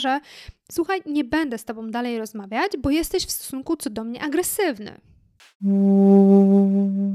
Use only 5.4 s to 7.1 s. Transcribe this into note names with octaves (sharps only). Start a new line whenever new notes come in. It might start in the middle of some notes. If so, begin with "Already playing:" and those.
G3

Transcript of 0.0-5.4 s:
że słuchaj, nie będę z tobą dalej rozmawiać, bo jesteś w stosunku co do mnie agresywny.